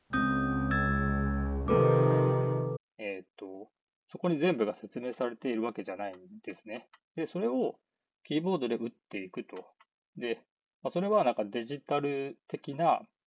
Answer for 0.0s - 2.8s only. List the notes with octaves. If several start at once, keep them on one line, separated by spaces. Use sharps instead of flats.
C#2 C4 D#6 G6
E6 G#6 A6
C3 D#3 F3 A4 B4 D6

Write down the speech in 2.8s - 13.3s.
えっ、と、そこに全部が説明されているわけじゃないんですね。で、それをキーボードで打っていくと。で、まあ、それはなんかデジタル的な